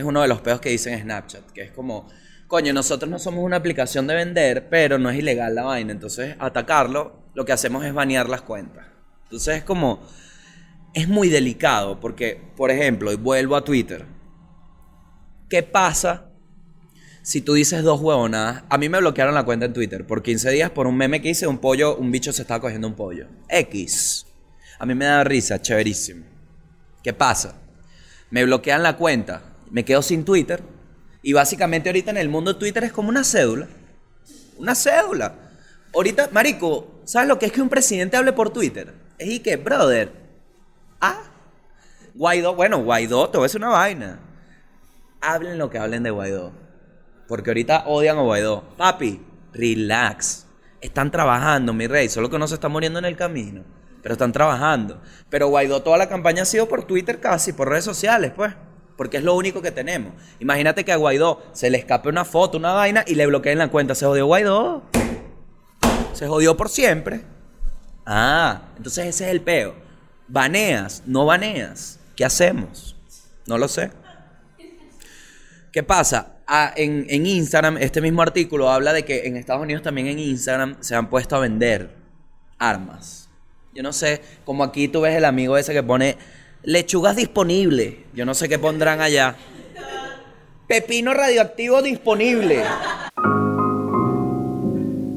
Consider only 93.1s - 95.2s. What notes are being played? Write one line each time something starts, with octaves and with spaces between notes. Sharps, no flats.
D#6
G#2 D#3 G#3 C4 C#6 F6
C6 D#6
C#6
C2 A#2 F#3 C6 D#6
G#1 G#2 F#3 C4 D#4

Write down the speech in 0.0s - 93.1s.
es uno de los peos que dicen Snapchat, que es como, coño, nosotros no somos una aplicación de vender, pero no es ilegal la vaina. Entonces, atacarlo, lo que hacemos es banear las cuentas. Entonces es como, es muy delicado porque, por ejemplo, y vuelvo a Twitter. ¿Qué pasa si tú dices dos huevonadas? A mí me bloquearon la cuenta en Twitter por 15 días por un meme que hice, un pollo, un bicho se estaba cogiendo un pollo. X. A mí me da risa, chéverísimo. ¿Qué pasa? Me bloquean la cuenta, me quedo sin Twitter y básicamente ahorita en el mundo Twitter es como una cédula. Una cédula. Ahorita, marico, ¿sabes lo que es que un presidente hable por Twitter? Es y que, brother, ah, Guaidó, bueno, Guaidó, te decir una vaina. Hablen lo que hablen de Guaidó. Porque ahorita odian a Guaidó. Papi, relax. Están trabajando, mi rey. Solo que no se está muriendo en el camino. Pero están trabajando. Pero Guaidó, toda la campaña ha sido por Twitter casi, por redes sociales, pues. Porque es lo único que tenemos. Imagínate que a Guaidó se le escape una foto, una vaina y le bloqueen la cuenta. Se jodió Guaidó. Se jodió por siempre. Ah, entonces ese es el peo. Baneas, no baneas. ¿Qué hacemos? No lo sé. ¿Qué pasa? Ah, en, en Instagram, este mismo artículo habla de que en Estados Unidos también en Instagram se han puesto a vender armas. Yo no sé, como aquí tú ves el amigo ese que pone lechugas disponibles. Yo no sé qué pondrán allá. Pepino radioactivo disponible.